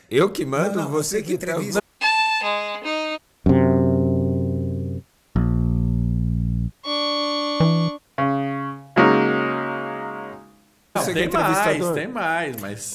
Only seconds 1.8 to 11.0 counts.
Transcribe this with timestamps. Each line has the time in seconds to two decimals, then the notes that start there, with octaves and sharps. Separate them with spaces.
2.00 A5
2.43 G#3
2.83 D#4
3.46 F#2 C3
5.36 A#1
6.85 D4 C#6
7.60 E3
8.18 C#3
8.96 C#3 F#3 G#3 A#3 C#4 D#4